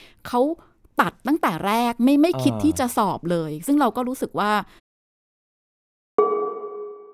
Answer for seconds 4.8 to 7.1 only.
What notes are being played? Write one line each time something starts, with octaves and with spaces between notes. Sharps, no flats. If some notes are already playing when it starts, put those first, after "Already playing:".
G#4